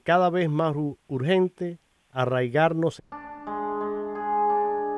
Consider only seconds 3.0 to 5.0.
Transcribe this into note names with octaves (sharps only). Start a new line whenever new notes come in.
D4
G#3
G#3
G#4
D4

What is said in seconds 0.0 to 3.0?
cada vez más urgente arraigarnos